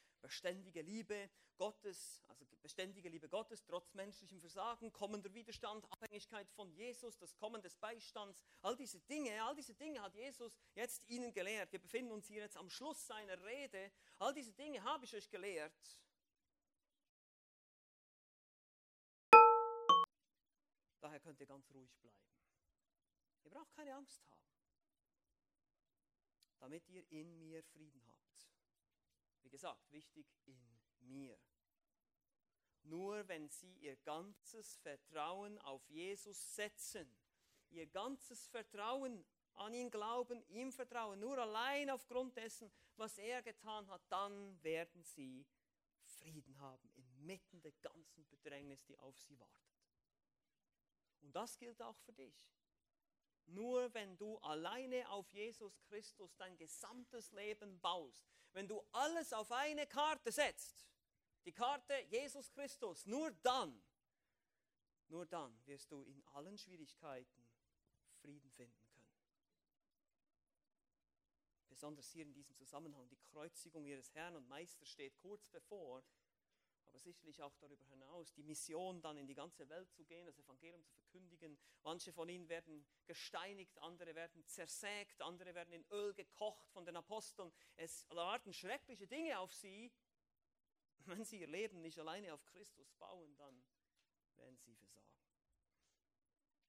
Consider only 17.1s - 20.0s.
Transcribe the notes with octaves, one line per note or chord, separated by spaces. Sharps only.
A#4 A5
C#6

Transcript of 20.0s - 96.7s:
Daher könnt ihr ganz ruhig bleiben. Ihr braucht keine Angst haben, damit ihr in mir Frieden habt. Wie gesagt, wichtig in mir. Nur wenn sie ihr ganzes Vertrauen auf Jesus setzen, ihr ganzes Vertrauen an ihn glauben, ihm vertrauen, nur allein aufgrund dessen, was er getan hat, dann werden sie Frieden haben inmitten der ganzen Bedrängnis, die auf sie wartet. Und das gilt auch für dich. Nur wenn du alleine auf Jesus Christus dein gesamtes Leben baust, wenn du alles auf eine Karte setzt, die Karte Jesus Christus, nur dann, nur dann wirst du in allen Schwierigkeiten Frieden finden können. Besonders hier in diesem Zusammenhang, die Kreuzigung ihres Herrn und Meisters steht kurz bevor aber sicherlich auch darüber hinaus, die Mission dann in die ganze Welt zu gehen, das Evangelium zu verkündigen. Manche von ihnen werden gesteinigt, andere werden zersägt, andere werden in Öl gekocht von den Aposteln. Es warten schreckliche Dinge auf sie. Wenn sie ihr Leben nicht alleine auf Christus bauen, dann werden sie versagen.